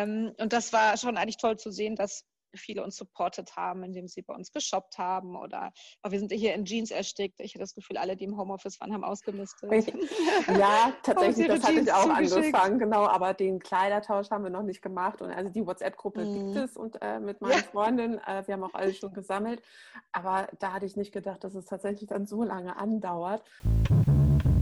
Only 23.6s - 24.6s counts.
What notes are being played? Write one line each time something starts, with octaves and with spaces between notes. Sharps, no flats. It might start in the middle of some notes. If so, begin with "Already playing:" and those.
A1
A2 D3 E3
D2 C#3 D4
B1 F2 C3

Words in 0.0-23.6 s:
Ähm, und das war schon eigentlich toll zu sehen, dass viele uns supportet haben, indem sie bei uns geshoppt haben oder aber wir sind hier in Jeans erstickt. Ich hatte das Gefühl, alle, die im Homeoffice waren, haben ausgemistet. Ja, tatsächlich, das hatte ich auch angefangen, genau, aber den Kleidertausch haben wir noch nicht gemacht und also die WhatsApp-Gruppe mhm. gibt es und äh, mit meinen ja. Freundinnen, äh, wir haben auch alles schon gesammelt, aber da hatte ich nicht gedacht, dass es tatsächlich dann so lange andauert,